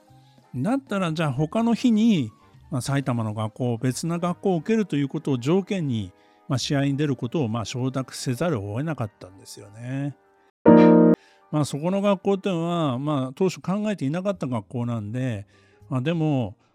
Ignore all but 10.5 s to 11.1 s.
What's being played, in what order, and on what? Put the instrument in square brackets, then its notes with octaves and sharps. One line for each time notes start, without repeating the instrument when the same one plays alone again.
[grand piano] F3 A#3 D#4 A#4 D5